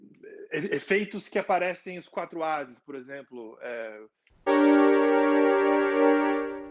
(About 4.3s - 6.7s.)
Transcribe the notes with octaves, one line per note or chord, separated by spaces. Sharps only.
D4 G4 A#4 C#5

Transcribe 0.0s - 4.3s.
efeitos que aparecem os quatro ases, por exemplo, é,